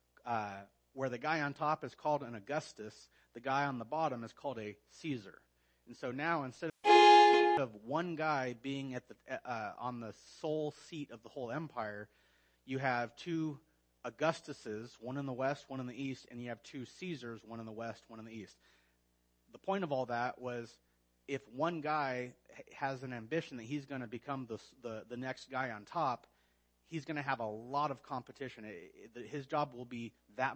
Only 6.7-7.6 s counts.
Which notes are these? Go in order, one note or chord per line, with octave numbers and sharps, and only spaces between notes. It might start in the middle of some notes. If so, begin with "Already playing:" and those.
F4 G#4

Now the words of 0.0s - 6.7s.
uh, where the guy on top is called an Augustus, the guy on the bottom is called a Caesar. And so now instead